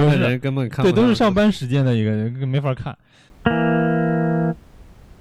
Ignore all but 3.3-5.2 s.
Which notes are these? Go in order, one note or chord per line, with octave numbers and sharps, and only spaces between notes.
E3 A#3